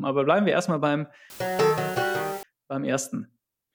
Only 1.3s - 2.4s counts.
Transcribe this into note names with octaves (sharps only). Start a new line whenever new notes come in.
F#3
D#3 A4
F#3
G3 F#4
D#3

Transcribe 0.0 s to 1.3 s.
Aber bleiben wir erstmal beim,